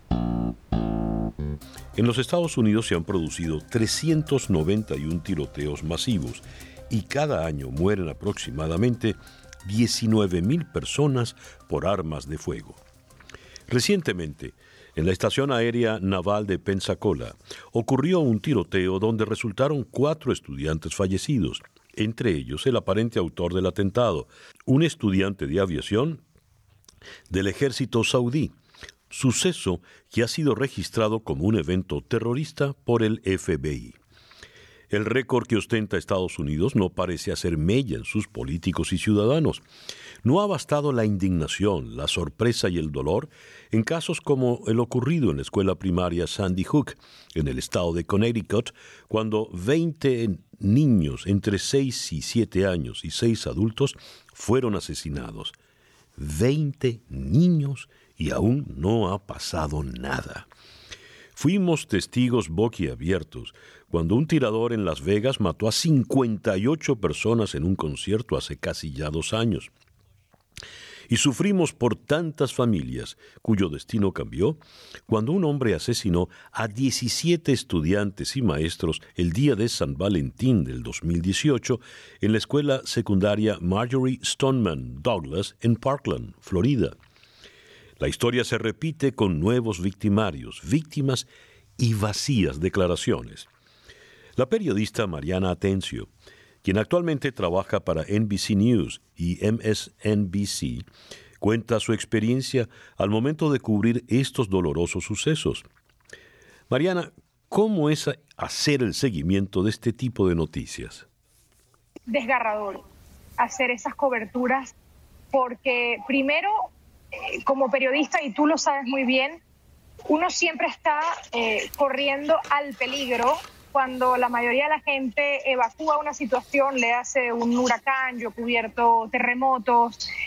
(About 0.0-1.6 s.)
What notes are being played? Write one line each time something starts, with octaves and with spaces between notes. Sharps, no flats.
A#1
A1
D2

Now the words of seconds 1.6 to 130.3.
en los Estados Unidos se han producido 391 tiroteos masivos y cada año mueren aproximadamente 19.000 personas por armas de fuego. Recientemente, en la estación aérea naval de Pensacola, ocurrió un tiroteo donde resultaron cuatro estudiantes fallecidos, entre ellos el aparente autor del atentado, un estudiante de aviación del ejército saudí, suceso que ha sido registrado como un evento terrorista por el FBI. El récord que ostenta Estados Unidos no parece hacer mella en sus políticos y ciudadanos. No ha bastado la indignación, la sorpresa y el dolor en casos como el ocurrido en la escuela primaria Sandy Hook, en el estado de Connecticut, cuando 20 niños entre 6 y 7 años y 6 adultos fueron asesinados. 20 niños y aún no ha pasado nada. Fuimos testigos boquiabiertos cuando un tirador en Las Vegas mató a 58 personas en un concierto hace casi ya dos años. Y sufrimos por tantas familias cuyo destino cambió cuando un hombre asesinó a 17 estudiantes y maestros el día de San Valentín del 2018 en la escuela secundaria Marjorie Stoneman Douglas en Parkland, Florida. La historia se repite con nuevos victimarios, víctimas y vacías declaraciones. La periodista Mariana Atencio, quien actualmente trabaja para NBC News y MSNBC, cuenta su experiencia al momento de cubrir estos dolorosos sucesos. Mariana, ¿cómo es hacer el seguimiento de este tipo de noticias? Desgarrador hacer esas coberturas porque primero como periodista, y tú lo sabes muy bien, uno siempre está eh, corriendo al peligro cuando la mayoría de la gente evacúa una situación, le hace un huracán, yo he cubierto terremotos,